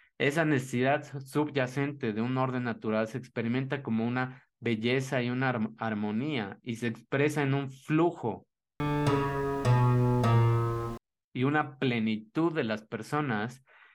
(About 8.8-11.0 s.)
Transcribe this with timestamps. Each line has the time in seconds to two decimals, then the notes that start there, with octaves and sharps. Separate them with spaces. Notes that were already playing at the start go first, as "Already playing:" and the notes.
Already playing: D3
9.07 C#3
9.65 B2
10.24 A#2